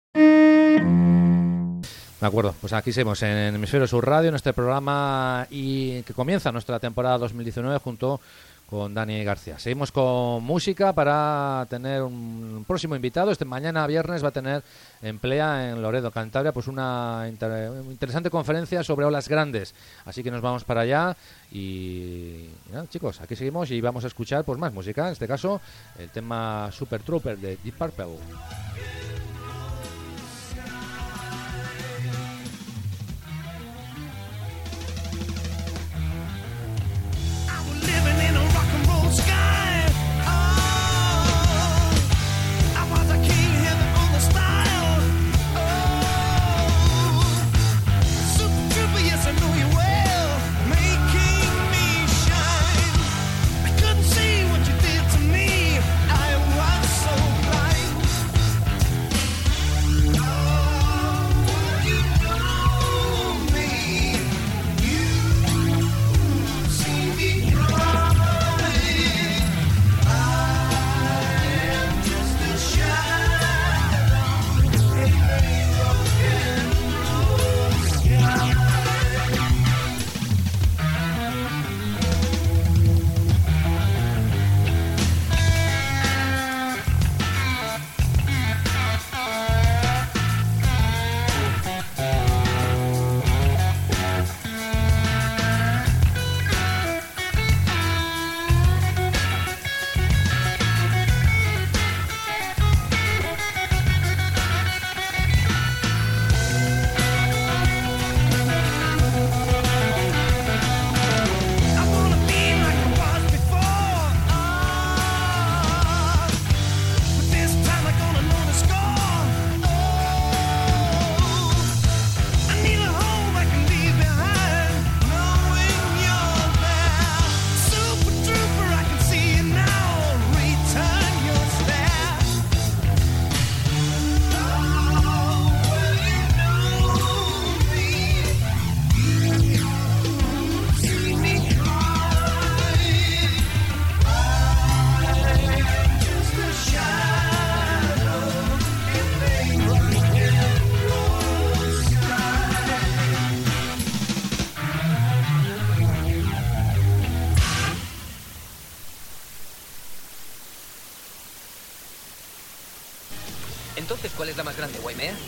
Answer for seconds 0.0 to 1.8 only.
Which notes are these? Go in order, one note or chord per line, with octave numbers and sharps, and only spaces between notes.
D#4
F2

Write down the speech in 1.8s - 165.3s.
De acuerdo, pues aquí seguimos en Hemisferio Sur Radio, en este programa y que comienza nuestra temporada 2019 junto con Dani García. Seguimos con música para tener un próximo invitado. Este mañana viernes va a tener emplea en Loredo, Cantabria, pues una inter- interesante conferencia sobre olas grandes. Así que nos vamos para allá y, chicos, aquí seguimos y vamos a escuchar pues más música. En este caso, el tema Super Trooper de Deep Purple. ¿Cuál es la más grande, Waimea?